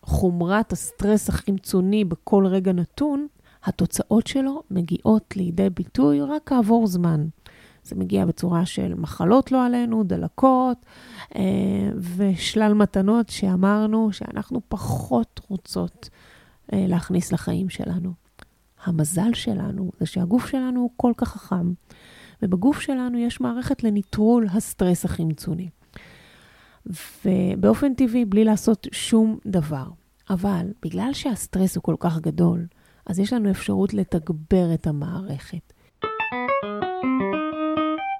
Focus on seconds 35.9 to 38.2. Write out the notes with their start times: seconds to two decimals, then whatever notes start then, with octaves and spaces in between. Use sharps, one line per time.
36.04 A4
36.20 A5
36.32 B3
36.48 C#5
36.63 G#3
36.82 F#4
37.03 C4
37.20 G3
37.33 D#4
37.53 D#4
37.77 D#4
37.98 G5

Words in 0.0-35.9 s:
חומרת הסטרס החמצוני בכל רגע נתון, התוצאות שלו מגיעות לידי ביטוי רק כעבור זמן. זה מגיע בצורה של מחלות לא עלינו, דלקות אה, ושלל מתנות שאמרנו שאנחנו פחות רוצות אה, להכניס לחיים שלנו. המזל שלנו זה שהגוף שלנו הוא כל כך חכם, ובגוף שלנו יש מערכת לניטרול הסטרס החמצוני. ובאופן טבעי, בלי לעשות שום דבר. אבל בגלל שהסטרס הוא כל כך גדול, אז יש לנו אפשרות לתגבר את המערכת.